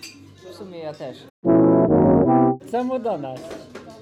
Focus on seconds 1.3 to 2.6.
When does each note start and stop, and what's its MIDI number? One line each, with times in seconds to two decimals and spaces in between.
1.45 1.88 47
1.45 1.88 53
1.45 1.88 57
1.45 1.88 61
1.45 1.88 64
1.88 2.24 32
1.88 2.24 42
1.88 2.24 51
1.88 2.24 54
1.88 2.24 58
1.88 2.24 61
2.25 2.49 48
2.25 2.49 59
2.25 2.49 64
2.25 2.49 67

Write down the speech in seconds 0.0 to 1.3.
W sumie ja też.